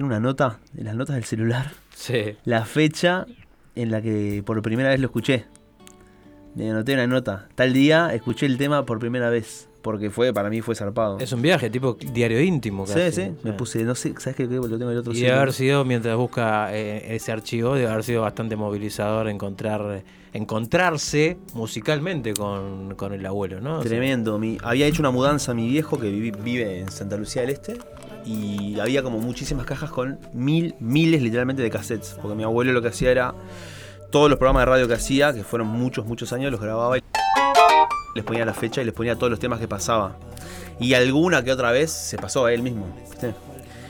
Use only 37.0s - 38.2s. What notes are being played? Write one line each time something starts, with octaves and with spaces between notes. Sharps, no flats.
G5 A5
C#4 C#5 B5
F4 A4 E5 D#6
D#4 G4 A#4
D6